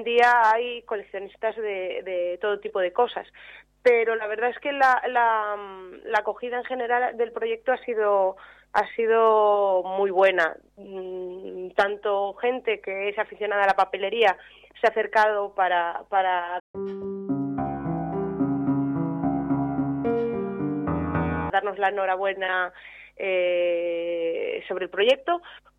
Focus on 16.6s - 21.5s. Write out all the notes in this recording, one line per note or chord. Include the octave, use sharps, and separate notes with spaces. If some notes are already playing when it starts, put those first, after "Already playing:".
G3
G3
C#3
C#2
E3
G3
C#3
C#3
E3
C#2
C#3
C#3
A#3
G3
D3
E2
E2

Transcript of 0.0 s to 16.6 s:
día hay coleccionistas de, de todo tipo de cosas, pero la verdad es que la, la acogida en general del proyecto ha sido ha sido muy buena. Tanto gente que es aficionada a la papelería se ha acercado para, para